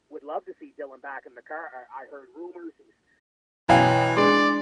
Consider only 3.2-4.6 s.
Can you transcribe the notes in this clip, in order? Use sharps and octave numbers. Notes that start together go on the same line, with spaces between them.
B1 E3 C#5 F5 G5 G#5 A#5
G#3 D4 D5 C6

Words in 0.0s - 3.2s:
Would love to see Dylan back in the car. I, I heard rumors he's